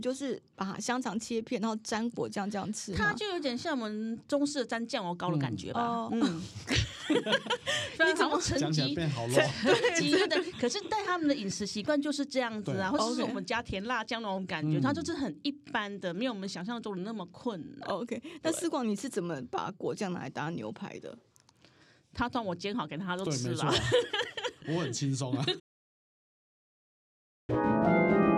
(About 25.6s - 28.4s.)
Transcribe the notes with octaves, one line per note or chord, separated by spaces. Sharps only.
B2 D#4 G#4 B4 C#5 D#5
B2 E3 A3 C#4 D4
E3 F3 G3 F5
C5
E3 G#3 D4 G4 D#5
C#4 E4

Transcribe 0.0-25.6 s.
就是把香肠切片，然后。沾果酱这样吃，它就有点像我们中式的沾酱油膏的感觉吧。嗯，你怎么讲起来变好肉？对的。可是，但他们的饮食习惯就是这样子啊，或者是我们加甜辣酱那种感觉，它就是很一般的，没有我们想象中的那么困难。OK，那思广你是怎么把果酱拿来搭牛排的？他当我煎好给他都吃了。我很轻松啊